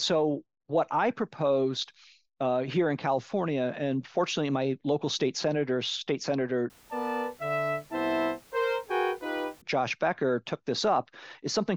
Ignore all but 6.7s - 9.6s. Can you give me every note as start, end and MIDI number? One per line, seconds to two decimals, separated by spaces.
6.92 7.28 59
6.92 7.28 70
6.92 7.28 71
6.92 7.28 74
6.92 7.28 81
7.41 7.76 50
7.41 7.76 76
7.92 8.33 36
7.92 8.33 59
7.92 8.33 64
7.92 8.33 72
7.92 8.33 76
7.92 8.33 81
8.53 8.78 70
8.53 8.78 72
8.90 9.12 66
8.90 9.12 68
8.90 9.12 70
8.90 9.12 71
8.90 9.12 79
8.90 9.12 80
9.22 9.47 63
9.22 9.47 65
9.22 9.47 67
9.22 9.47 71